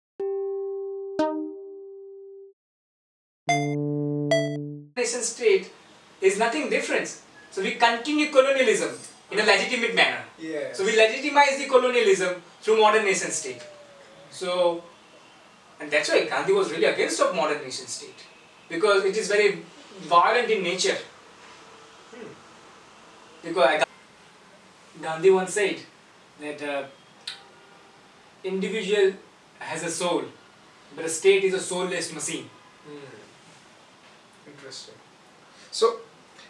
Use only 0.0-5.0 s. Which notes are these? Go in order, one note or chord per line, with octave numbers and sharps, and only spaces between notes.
G4
D#4
D3 F5 C7
E5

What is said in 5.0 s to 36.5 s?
nation state is nothing different. So we continue colonialism in a legitimate manner. Yes. So we legitimize the colonialism through modern nation state. So, and that's why Gandhi was really against of modern nation state because it is very violent in nature. Because I- Gandhi once said that uh, individual has a soul, but a state is a soulless machine. Hmm. Interesting. So,